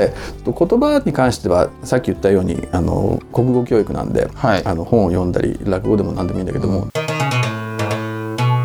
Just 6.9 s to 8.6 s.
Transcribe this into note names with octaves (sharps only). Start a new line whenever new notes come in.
D#3
D#3
C#3
B2
A2
G#2
A2
B2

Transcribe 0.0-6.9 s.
で言葉に関してはさっき言ったようにあの国語教育なんで、はい。あの本を読んだり落語でも何でもいいんだけども、うん。